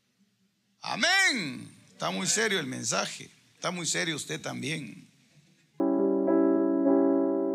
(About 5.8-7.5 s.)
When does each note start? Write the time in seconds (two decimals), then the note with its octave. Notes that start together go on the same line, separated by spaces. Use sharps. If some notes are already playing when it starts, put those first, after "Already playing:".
Already playing: G3 C#4 E4 G4
5.98 G3
6.27 C#4 E4 G4
6.56 G3
6.85 C#4 E4 G4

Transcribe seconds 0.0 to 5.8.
Amén. Está muy serio el mensaje. Está muy serio usted también.